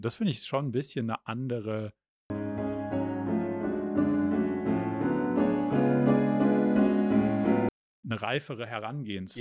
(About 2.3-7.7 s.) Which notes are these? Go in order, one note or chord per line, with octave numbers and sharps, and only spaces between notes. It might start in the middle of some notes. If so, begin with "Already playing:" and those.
Already playing: G#2 G#3 C#4
G#3 C#4 G#4
G#2 F#3 C#4 F#4 C#5
F3 A3 F4
G#3 D4 F#4
F#2 D3 G#3 D4
A3 C#4 F#4
A2 F3 A3 C#4
D3 F#3 B3
A3 D4 G#4 C#5
C#3 G#3 B3 F4
G#3 D4 G#4 D5
G#3 B3 D4 F4
G#3 C#4 F#4
A2 G#3 C#4
A2 F#3 B3 F4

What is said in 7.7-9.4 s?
eine reifere Herangehensweise.